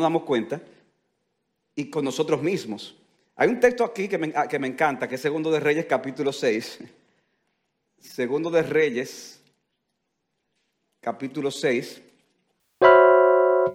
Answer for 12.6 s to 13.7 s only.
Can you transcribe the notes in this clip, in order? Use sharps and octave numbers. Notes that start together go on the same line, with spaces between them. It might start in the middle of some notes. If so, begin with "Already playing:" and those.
F#4 C5 C#5 E5 B5 F6